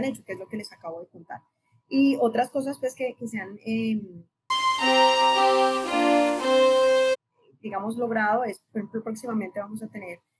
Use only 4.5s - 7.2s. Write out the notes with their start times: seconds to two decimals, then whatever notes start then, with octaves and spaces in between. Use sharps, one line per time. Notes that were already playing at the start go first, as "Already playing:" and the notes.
Already playing: C6
4.80 C4 G4 A#5
5.33 C4 G4
5.86 A#3 D4 F4
6.39 C4 C5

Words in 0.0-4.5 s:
hecho, que es lo que les acabo de contar. Y otras cosas pues que, que se han eh,